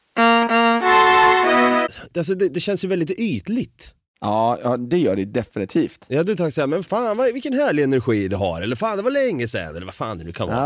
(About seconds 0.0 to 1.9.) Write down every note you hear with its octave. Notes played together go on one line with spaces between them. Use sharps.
A#3
A#3
F#4 A4 A5 C6
B3 E4 D#5